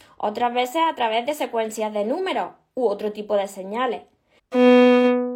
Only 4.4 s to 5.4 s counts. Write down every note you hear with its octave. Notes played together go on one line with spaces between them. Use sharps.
B3